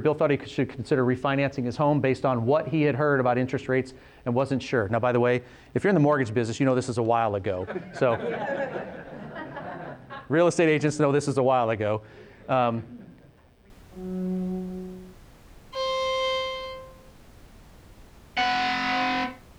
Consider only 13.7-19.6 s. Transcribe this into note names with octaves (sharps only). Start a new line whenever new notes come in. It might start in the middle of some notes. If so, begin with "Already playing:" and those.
F#3
C5
C4 F#5